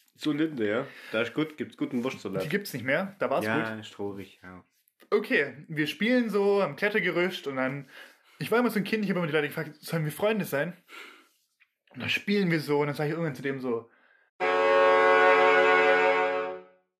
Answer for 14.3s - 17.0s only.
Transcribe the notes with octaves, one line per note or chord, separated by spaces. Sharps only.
F#2 D3 F#3